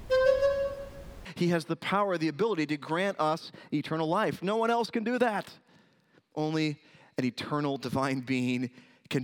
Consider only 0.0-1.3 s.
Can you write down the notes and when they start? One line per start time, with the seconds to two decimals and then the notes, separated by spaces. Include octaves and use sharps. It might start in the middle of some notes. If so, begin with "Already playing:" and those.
0.10 C5
0.25 C#5
0.41 C#5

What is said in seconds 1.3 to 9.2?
he has the power, the ability to grant us eternal life. No one else can do that. Only an eternal divine being can